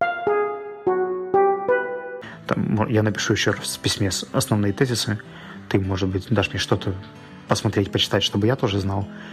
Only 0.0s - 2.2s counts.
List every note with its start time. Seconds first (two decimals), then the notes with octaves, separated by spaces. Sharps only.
0.01 F5
0.27 G#4
0.87 F#4
1.34 G4
1.69 B4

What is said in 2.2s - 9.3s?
там, я напишу еще раз в письме основные тезисы, ты, может быть, дашь мне что-то посмотреть, почитать, чтобы я тоже знал,